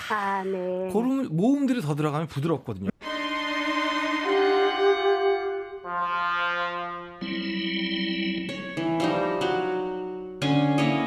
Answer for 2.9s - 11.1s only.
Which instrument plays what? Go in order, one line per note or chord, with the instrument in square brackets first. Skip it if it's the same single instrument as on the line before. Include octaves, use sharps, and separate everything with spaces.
[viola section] D4 D#4 C6
[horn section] F4 F#5 [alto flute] G4
[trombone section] F3
[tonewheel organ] F#3 G3 C4 E4
[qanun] C#5
E3
F3 G3 D#4
F#3 F#4
D3 C#4 G#5 C6
A#3 E4 C#5 D#5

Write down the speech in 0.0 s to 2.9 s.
아, 네. 그런 모음들이 더 들어가면 부드럽거든요.